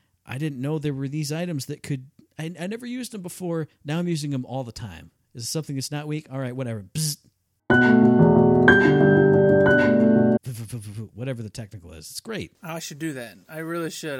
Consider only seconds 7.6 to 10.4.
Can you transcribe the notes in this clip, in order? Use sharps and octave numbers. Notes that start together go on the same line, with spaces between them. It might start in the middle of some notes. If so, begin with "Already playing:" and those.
B2 F#6
A3
B2
E2
B2
A3
G3 G6
D3
G2
G3
D4
D4
B2 F#6
A3
A3
B2